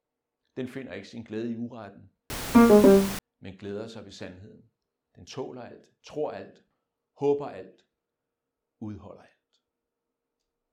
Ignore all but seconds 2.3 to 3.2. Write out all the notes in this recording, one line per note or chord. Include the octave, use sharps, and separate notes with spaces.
A#3
G#3
G3